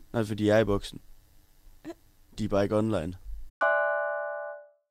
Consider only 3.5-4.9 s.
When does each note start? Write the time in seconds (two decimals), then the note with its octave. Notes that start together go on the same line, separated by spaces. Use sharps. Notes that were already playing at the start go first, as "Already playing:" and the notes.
3.61 D5 E5 G#5 C6 D6 F#6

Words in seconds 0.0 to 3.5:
Nej, for de er i boksen. De er bare ikke online.